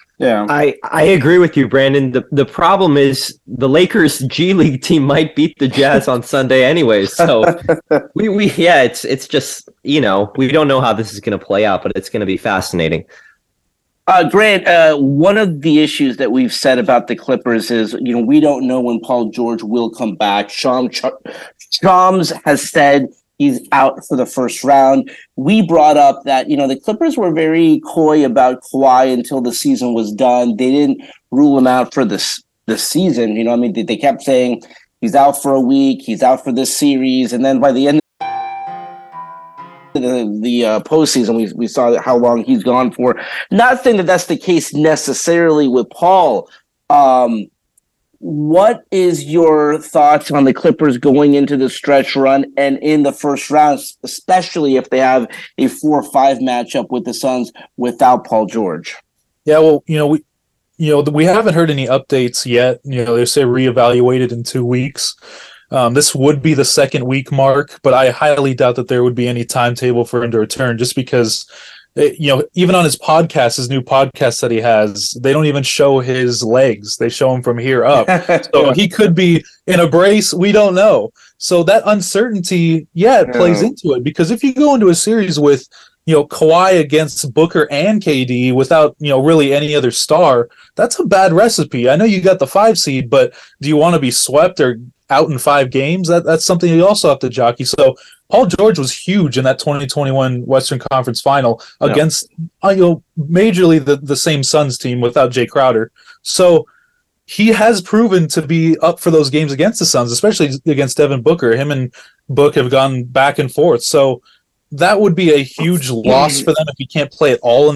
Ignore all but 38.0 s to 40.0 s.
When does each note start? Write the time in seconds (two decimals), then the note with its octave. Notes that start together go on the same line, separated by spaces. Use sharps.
38.20 A#2 G5
38.67 F3 G#3
39.12 E2
39.58 C#3 F3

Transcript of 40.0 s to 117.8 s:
of the the uh, postseason, we we saw how long he's gone for. Not saying that that's the case necessarily with Paul. Um, what is your thoughts on the Clippers going into the stretch run and in the first round, especially if they have a four or five matchup with the Suns without Paul George? Yeah, well, you know, we you know we haven't heard any updates yet. You know, they say reevaluated in two weeks. Um, this would be the second week mark, but I highly doubt that there would be any timetable for him to return, just because Eh, you know, even on his podcast, his new podcast that he has, they don't even show his legs. They show him from here up. so he could be in a brace. We don't know. So that uncertainty, yeah, it yeah. plays into it because if you go into a series with, you know, Kawhi against Booker and KD without, you know, really any other star, that's a bad recipe. I know you got the five seed, but do you want to be swept or out in five games? That that's something you also have to jockey. So Paul George was huge in that 2021 Western Conference Final against yeah. uh, you know majorly the, the same Suns team without Jay Crowder. So he has proven to be up for those games against the Suns, especially against Devin Booker. Him and Book have gone back and forth. So that would be a huge loss for them if he can't play at all in